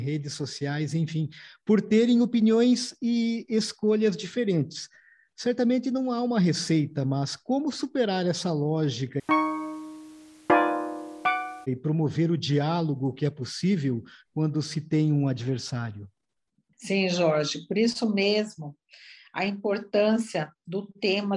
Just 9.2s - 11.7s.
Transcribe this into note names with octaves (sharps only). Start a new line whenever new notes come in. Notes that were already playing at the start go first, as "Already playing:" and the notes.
D#4 C#6
D#4 F4 B4 D5 G#5
F#5 D6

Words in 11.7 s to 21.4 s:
e promover o diálogo que é possível quando se tem um adversário? Sim, Jorge, por isso mesmo a importância do tema